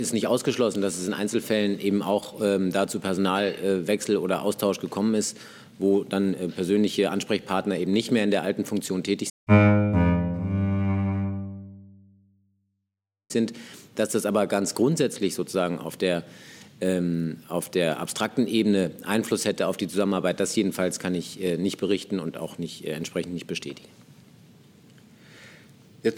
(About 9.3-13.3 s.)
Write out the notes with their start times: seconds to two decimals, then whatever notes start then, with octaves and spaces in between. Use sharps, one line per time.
9.49 G#2
9.93 F2
10.38 G2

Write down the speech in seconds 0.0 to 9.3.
ist nicht ausgeschlossen, dass es in Einzelfällen eben auch ähm, dazu Personalwechsel äh, oder Austausch gekommen ist, wo dann äh, persönliche Ansprechpartner eben nicht mehr in der alten Funktion tätig